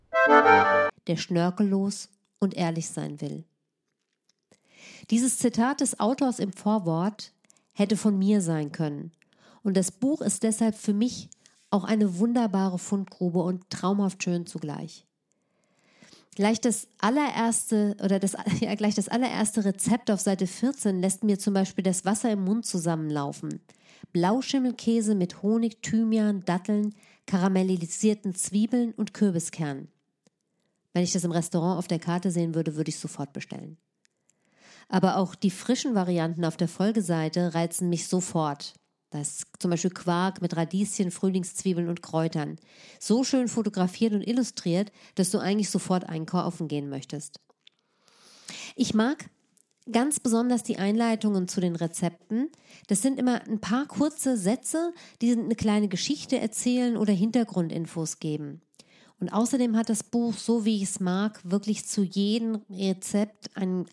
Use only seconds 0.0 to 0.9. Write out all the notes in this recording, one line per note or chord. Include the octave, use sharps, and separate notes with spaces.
C5 E5
B3 D4 A4
G2 A4 A#4 G5
D5